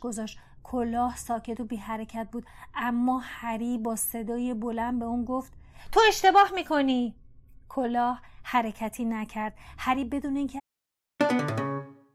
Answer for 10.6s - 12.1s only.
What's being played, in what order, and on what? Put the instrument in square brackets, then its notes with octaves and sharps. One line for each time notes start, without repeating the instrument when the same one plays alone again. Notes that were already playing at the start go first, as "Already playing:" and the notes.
[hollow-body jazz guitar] D4
B3
D3
A2
C#3